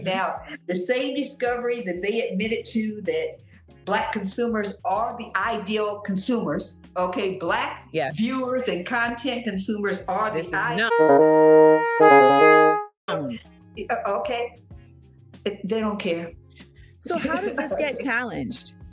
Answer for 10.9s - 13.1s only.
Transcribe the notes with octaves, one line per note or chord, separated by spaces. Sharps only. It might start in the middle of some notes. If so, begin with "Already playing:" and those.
Already playing: A#4
D#3
C#3
D#3 A#4
D#3 G#4
C#3
C3
C#3
D#3